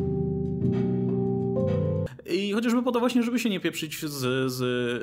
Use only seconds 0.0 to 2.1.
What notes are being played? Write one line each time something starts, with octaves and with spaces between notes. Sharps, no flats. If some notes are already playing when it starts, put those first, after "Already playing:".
Already playing: E2 C3 D#3 F#3 G4
B2 F#3 A3 D#4 G4
G4
G2 D#3 A3 C5
B4
A4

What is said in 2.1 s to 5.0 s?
i chociażby po to właśnie, żeby się nie pieprzyć z, z